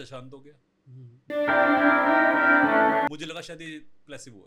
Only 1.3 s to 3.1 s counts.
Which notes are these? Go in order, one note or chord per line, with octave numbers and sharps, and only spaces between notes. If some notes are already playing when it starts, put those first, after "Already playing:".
Already playing: D4
C4 E4 G4 A#4
C4 E4 G4 A#4
C4 D#4 E4 G4 A#4
C4 D4 E4 G4 A#4
E3 A3 C#4 D4
D4